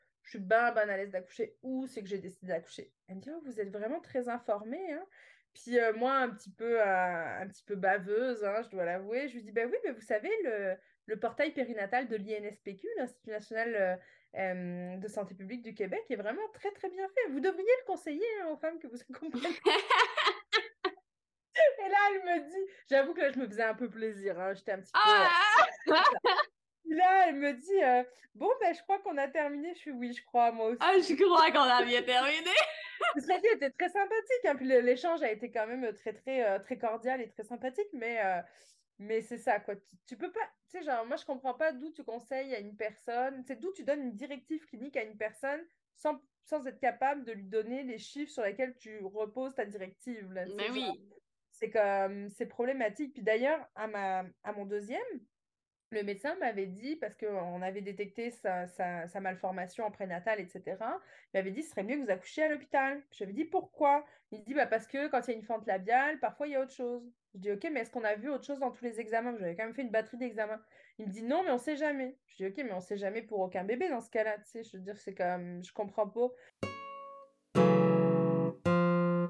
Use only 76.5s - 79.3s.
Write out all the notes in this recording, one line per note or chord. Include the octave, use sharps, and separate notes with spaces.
C#5
C#3 E3 F#3 A3
F3